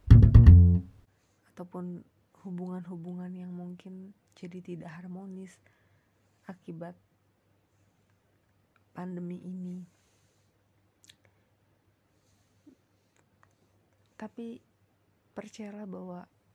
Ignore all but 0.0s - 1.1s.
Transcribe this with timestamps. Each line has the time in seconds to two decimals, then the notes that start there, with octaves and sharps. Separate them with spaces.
0.10 A#2
0.22 A2
0.34 A#2
0.46 F2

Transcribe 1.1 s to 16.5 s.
ataupun hubungan-hubungan yang mungkin jadi tidak harmonis akibat pandemi ini. Tapi percayalah bahwa